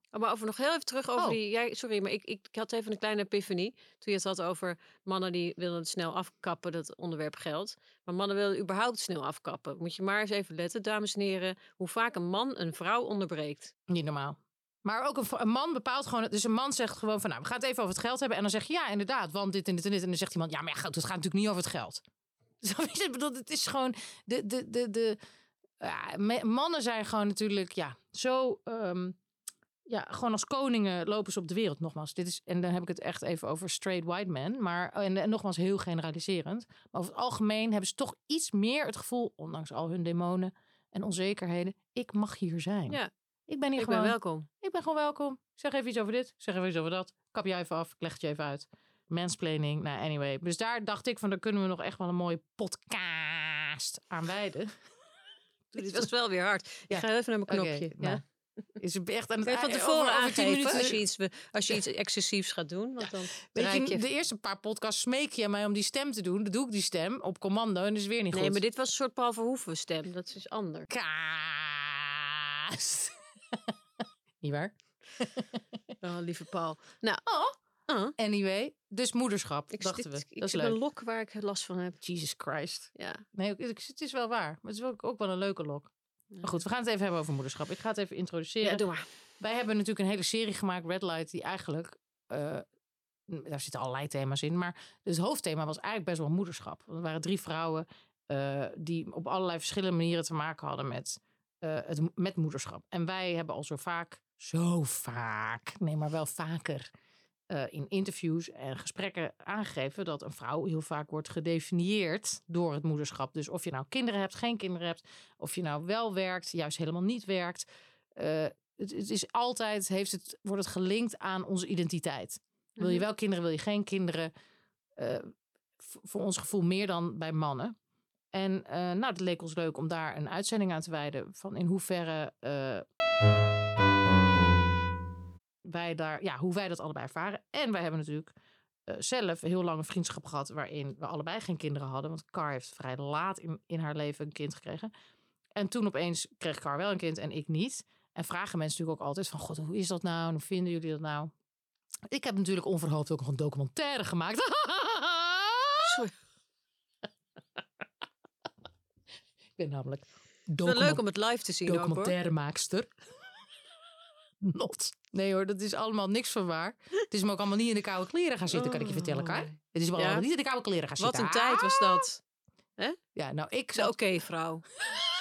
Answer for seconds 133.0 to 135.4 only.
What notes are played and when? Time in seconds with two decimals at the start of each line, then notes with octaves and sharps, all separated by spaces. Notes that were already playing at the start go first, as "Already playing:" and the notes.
Already playing: E5
133.21 G#2
133.77 G2 B4
134.06 F#2
134.34 F2